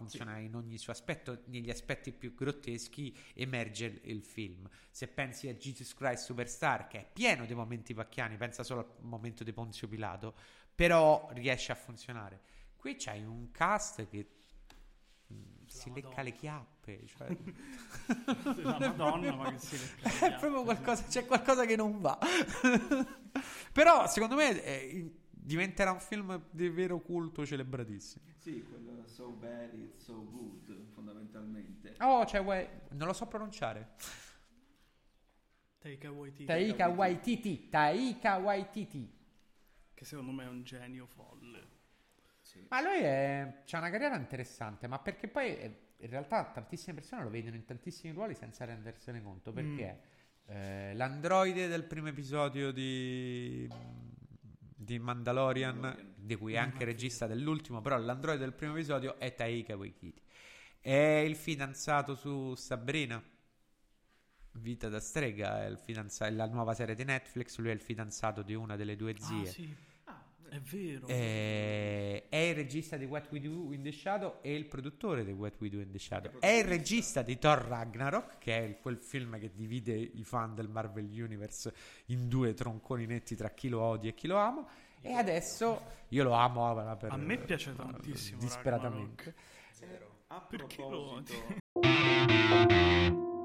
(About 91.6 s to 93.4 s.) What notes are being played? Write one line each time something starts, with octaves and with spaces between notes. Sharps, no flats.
F4
C3 E4
D3
C3 F4
A2 E4
F4
G#2
F2